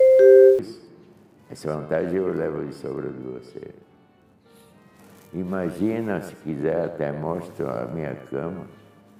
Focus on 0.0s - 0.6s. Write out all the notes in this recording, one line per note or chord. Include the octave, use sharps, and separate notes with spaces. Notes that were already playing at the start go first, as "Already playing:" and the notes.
Already playing: C5
G4